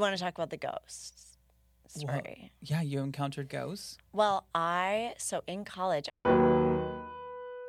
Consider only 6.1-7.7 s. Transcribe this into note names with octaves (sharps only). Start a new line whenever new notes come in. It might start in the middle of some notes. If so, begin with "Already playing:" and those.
D#2 D#3 F#3 B4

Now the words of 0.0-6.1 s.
want to talk about the ghosts story? yeah, you encountered ghosts. Well, I so in college